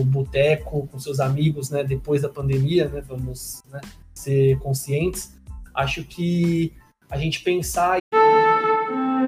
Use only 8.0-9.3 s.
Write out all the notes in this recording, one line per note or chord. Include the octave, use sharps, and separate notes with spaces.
A4
C4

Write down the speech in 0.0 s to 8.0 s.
boteco com seus amigos, né, depois da pandemia, né, vamos né, ser conscientes, acho que a gente pensar